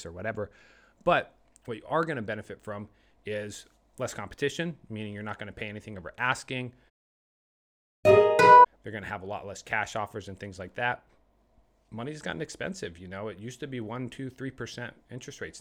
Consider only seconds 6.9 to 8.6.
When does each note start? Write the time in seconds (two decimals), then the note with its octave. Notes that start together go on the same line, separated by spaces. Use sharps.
8.05 G#4 A#4 D#5
8.39 B4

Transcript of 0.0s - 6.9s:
or whatever. But what you are going to benefit from is less competition, meaning you're not going to pay anything over asking.